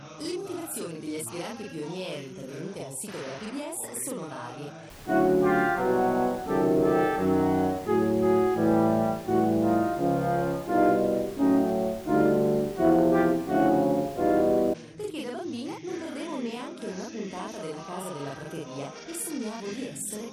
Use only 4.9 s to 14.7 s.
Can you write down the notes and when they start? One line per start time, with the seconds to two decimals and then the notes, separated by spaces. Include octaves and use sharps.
5.07 D2 C#3 F#3 E4 F#4
5.41 F4 G4
5.76 C2 B2 F#3
6.46 C#2 C3 D#3 F#3 G4 A4
6.82 G4 A4
7.17 F#2 D#3 F#3
7.87 A2 F#3 F#4 G#4
8.21 F#4 G#4
8.56 A2 E3 G3
9.26 A2 E3 G3 E4 F#4
9.61 D#4 F4
9.97 C#2 C#3 F3
10.66 C2 B2 G3 D#4 F4
11.37 A2 F#3 C#4 D#4
12.07 D2 D3 G3 D#4 F4
12.77 E2 C3 F3 E4 F#4
13.12 F4 G4
13.47 D2 C#3 F3 E4 F#4
14.17 E2 B2 G3 D#4 F4